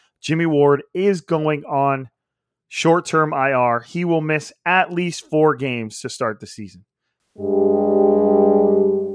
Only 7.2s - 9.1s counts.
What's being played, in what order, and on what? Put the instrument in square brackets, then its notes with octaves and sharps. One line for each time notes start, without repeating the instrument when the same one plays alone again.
[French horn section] G2 G3 G#3 G4